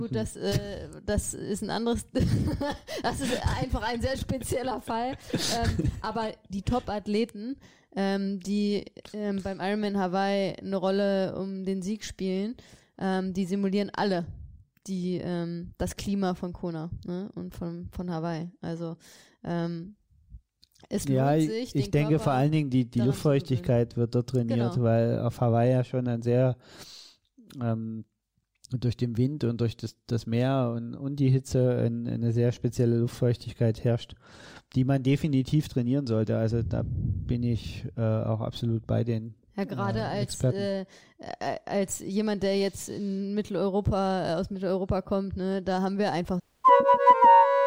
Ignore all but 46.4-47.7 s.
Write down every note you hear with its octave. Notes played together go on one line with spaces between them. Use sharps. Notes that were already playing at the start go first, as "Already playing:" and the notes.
C6
B4 C#5 B5
B4 C#5 B5
B4 C#5
B5
A#4 C5
B5
B4 C#5 A#5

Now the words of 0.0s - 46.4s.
gut, das, äh, das ist ein anderes, das ist einfach ein sehr spezieller Fall. Ähm, aber die Top-Athleten, ähm, die ähm, beim Ironman Hawaii eine Rolle um den Sieg spielen, ähm, die simulieren alle die ähm, das Klima von Kona ne? und von von Hawaii. Also ähm, es ja, sich. ich den denke Körper vor allen Dingen die, die Luftfeuchtigkeit wird dort trainiert, Genau. weil auf Hawaii ja schon ein sehr ähm, durch den Wind und durch das, das Meer und, und die Hitze ein, eine sehr spezielle Luftfeuchtigkeit herrscht, die man definitiv trainieren sollte. Also da bin ich äh, auch absolut bei den Ja, gerade äh, als äh, äh, als jemand, der jetzt in Mitteleuropa äh, aus Mitteleuropa kommt, ne, da haben wir einfach